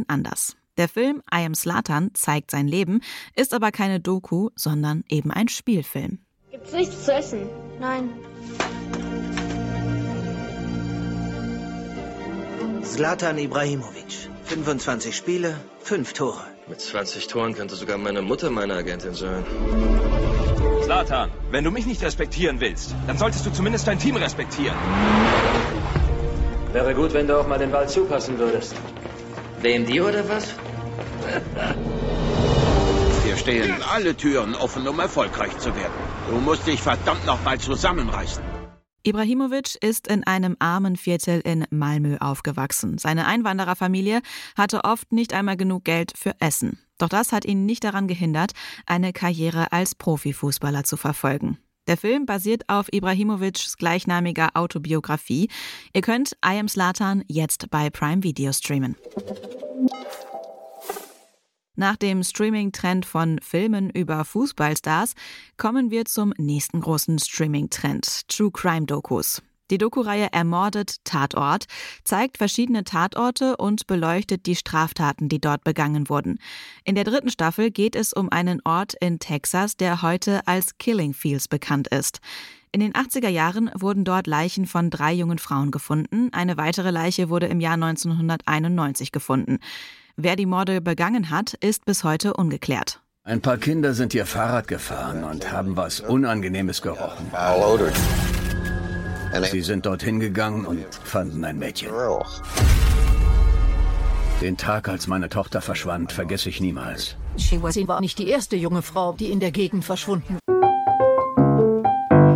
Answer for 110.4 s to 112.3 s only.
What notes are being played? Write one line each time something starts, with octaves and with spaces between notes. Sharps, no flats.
F#4
G5
G5
C5
C6
C#2
A3
G5
G1